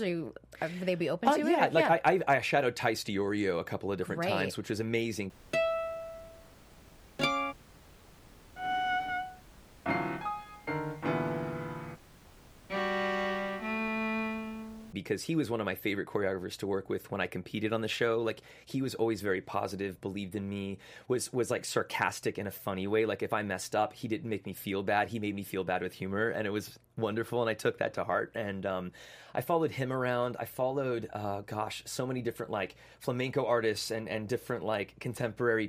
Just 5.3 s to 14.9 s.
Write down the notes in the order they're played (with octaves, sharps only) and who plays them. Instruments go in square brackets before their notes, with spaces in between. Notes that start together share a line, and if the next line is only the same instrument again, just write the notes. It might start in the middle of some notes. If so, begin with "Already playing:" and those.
[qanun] E5
C#4 F5 D6
[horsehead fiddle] F#5
[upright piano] C2 D3 E3 F#3 F4 C7
G#5 D#6
D3 D#3 A#4 C7
E2 G2 A#2 D3 B3 E4
[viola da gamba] G3 F#4
A3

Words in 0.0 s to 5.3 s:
Are you would they be open Uh, to yeah, it? like I, I, I shadowed Tice Diorio a couple of different times, which was amazing